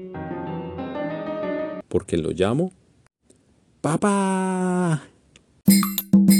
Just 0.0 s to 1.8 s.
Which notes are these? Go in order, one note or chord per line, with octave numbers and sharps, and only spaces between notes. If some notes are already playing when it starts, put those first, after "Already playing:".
Already playing: F#3
F2 D#3
F3
E3 F#3
G#3 C4
D4
G#3 D#4
D#4
F#3 D4
D#4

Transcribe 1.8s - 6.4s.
porque lo llamo Papá.